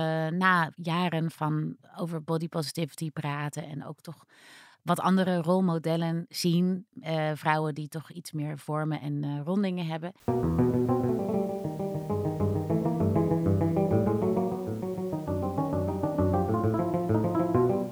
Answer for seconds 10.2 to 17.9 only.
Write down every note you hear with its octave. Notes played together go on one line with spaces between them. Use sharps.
B2 A#3
E2
B2 B3
B2
B2 C4
B2
A3
G3
A3
G3
G3
D#3
G3
D#3
G2 G#3
D#3
G2 G#3
D#3
E3 A3
E3 A#3
G2 A3
E3 G#3
E3
G2
E3
G3
A2 G3
A2 G#3
F#3 A3
F#3 A#3
F#3 B3
A2
F#3
F#3
D#3 D#4
F#2 D4
G3 C4
D#3 C#4
F#2 D4
G3 D#4
D#3 D4
F#2 D4
F3 G4
A2
F4
A2
E4
F3
F3
A2
D#4
F3
F3 E4
B2 F4
G3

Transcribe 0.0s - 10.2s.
na jaren van over body positivity praten en ook toch wat andere rolmodellen zien, eh, vrouwen die toch iets meer vormen en eh, rondingen hebben,